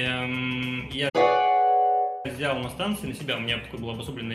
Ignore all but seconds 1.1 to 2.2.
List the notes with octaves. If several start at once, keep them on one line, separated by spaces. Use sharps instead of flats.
G#4 B4 C#5 D5 E5 F#5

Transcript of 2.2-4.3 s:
взял на станции на себя, у меня такой был обособленный